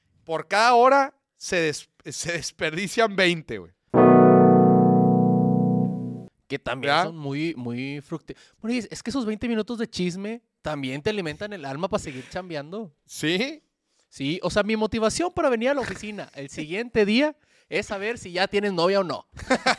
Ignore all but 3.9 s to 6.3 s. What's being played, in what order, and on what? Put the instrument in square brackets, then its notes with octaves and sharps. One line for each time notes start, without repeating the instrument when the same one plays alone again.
[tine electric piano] B2 D#3 F#3 A3 B3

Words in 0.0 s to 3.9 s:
por cada hora se, des- se desperdician 20, güey.